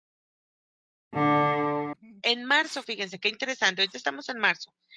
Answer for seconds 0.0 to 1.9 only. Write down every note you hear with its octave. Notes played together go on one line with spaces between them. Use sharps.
D3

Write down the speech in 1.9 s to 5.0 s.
En marzo, fíjense qué interesante. Ahorita estamos en marzo.